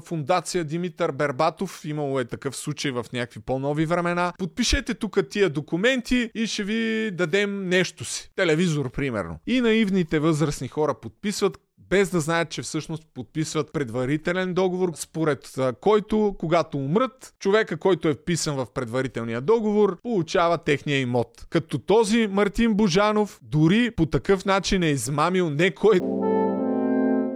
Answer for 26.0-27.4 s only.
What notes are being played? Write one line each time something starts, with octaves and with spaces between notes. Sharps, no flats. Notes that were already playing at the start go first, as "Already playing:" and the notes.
Already playing: A2 G3 C4
A4
B2 A3 C4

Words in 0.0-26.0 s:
фундация Димитър Бербатов, имало е такъв случай в някакви по-нови времена. Подпишете тук тия документи и ще ви дадем нещо си. Телевизор, примерно. И наивните възрастни хора подписват, без да знаят, че всъщност подписват предварителен договор, според който, когато умрат, човека, който е вписан в предварителния договор, получава техния имот. Като този Мартин Божанов дори по такъв начин е измамил не кой